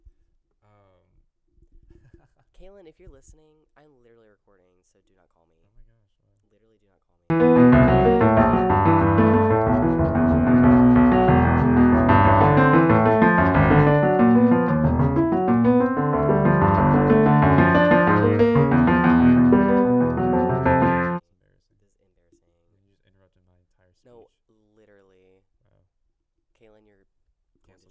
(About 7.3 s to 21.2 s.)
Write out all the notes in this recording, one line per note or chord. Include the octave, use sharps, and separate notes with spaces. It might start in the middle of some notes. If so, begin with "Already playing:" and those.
Already playing: E3
B3
B2
C2
F#3
A#3
A2
A#1
F#3
G2
E3
G2
A3
A3
A2
B1
E3
F#1
E2
F#1
B2
B1
B2
B1
F#3
E1
E2
E1
B2
A1
G2
A1
D3
C4
E3
A2
A3
F3
F#2
G#1
D3
D4
F#3
A#2
B3
F3
D#2
E1
C#3
E4
F#3
A#2
B3
C4
D3
D2
G3
F3
G2
G1
D3
A3
D3
F#2
F3
D4
F3
G#2
A#3
A#3
C#3
E2
F3
E2
B2
E2
G3
B3
B2
E2
F#3
F2
C3
F2
F3